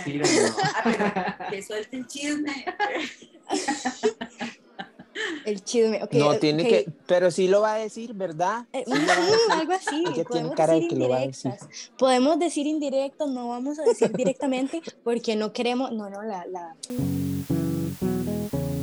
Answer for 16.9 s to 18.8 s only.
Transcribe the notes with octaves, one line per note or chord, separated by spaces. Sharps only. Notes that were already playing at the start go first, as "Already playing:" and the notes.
Already playing: B3
F#2 C#3
F#2 C#3 E3
E2 B2 F#3
G#3
E2 C#3 C#4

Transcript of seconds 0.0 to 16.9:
decir o no. Ah, pero que suelte el chisme. El chisme. ok, no, tiene que, pero sí lo va a decir, ¿verdad? Eh, Sí algo así. Ella tiene podemos cara de decir que lo va a decir. indirectas. Podemos decir indirectos, no vamos a decir directamente porque no queremos, no, no, la, la,